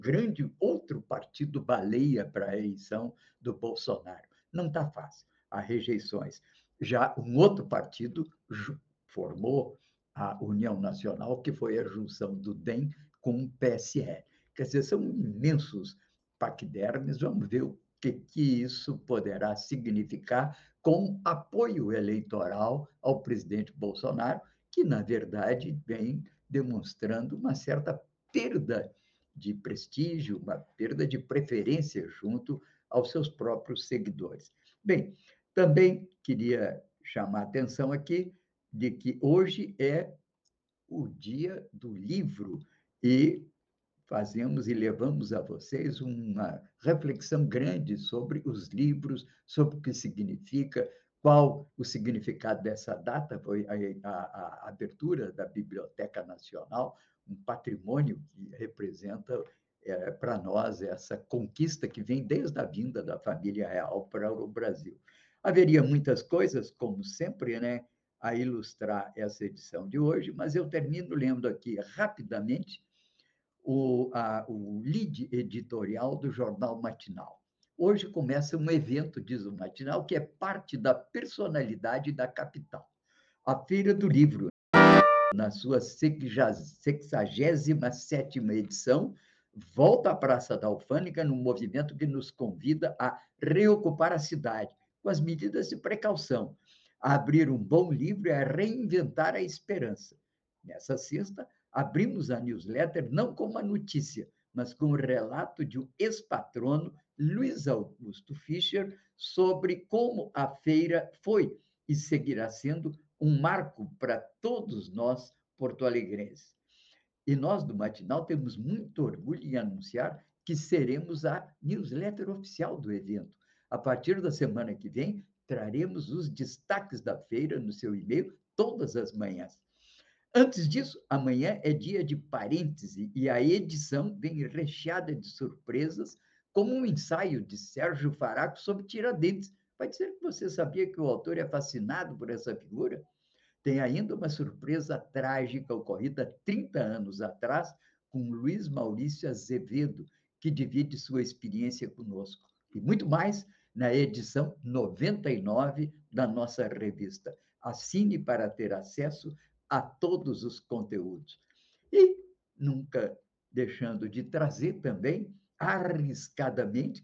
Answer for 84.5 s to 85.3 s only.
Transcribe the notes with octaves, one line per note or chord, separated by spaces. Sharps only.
E3 G3 B3 D4 A#4
D5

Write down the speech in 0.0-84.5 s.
grande outro partido baleia para a eleição do Bolsonaro. Não está fácil, há rejeições. Já um outro partido formou a União Nacional, que foi a junção do DEM com o PSL. Quer dizer, são imensos paquidermes, vamos ver o que, que isso poderá significar com apoio eleitoral ao presidente Bolsonaro, que, na verdade, vem demonstrando uma certa perda de prestígio, uma perda de preferência junto aos seus próprios seguidores. Bem, também queria chamar a atenção aqui de que hoje é o dia do livro e fazemos e levamos a vocês uma reflexão grande sobre os livros, sobre o que significa, qual o significado dessa data, foi a, a, a abertura da Biblioteca Nacional, um patrimônio que representa é, para nós essa conquista que vem desde a vinda da família real para o Brasil. Haveria muitas coisas, como sempre, né, a ilustrar essa edição de hoje, mas eu termino lendo aqui rapidamente o, a, o lead editorial do Jornal Matinal. Hoje começa um evento, diz o Matinal, que é parte da personalidade da capital. A Feira do Livro,